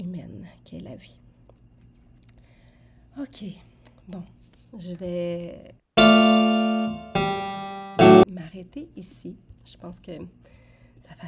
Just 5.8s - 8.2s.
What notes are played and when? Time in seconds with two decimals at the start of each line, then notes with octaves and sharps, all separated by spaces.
5.97 A3 F4 D5
7.15 G3
7.99 A2 F#3 D4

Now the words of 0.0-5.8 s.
humaine qu'est la vie. OK, bon, je vais